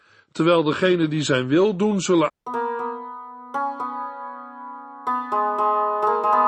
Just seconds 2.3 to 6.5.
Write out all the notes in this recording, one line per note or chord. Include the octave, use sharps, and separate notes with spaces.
B3
A#3
B3
C#4
B3
B3
G#3
G#3
G#3 A#3
G#3
B3